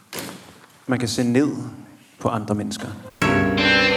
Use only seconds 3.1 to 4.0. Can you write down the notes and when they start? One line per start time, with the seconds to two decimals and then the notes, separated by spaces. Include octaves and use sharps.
3.22 C#2 G2 B2 A#4 C#5 E5
3.58 C4 D4 B4 G5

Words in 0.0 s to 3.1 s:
Man kan se ned på andre mennesker.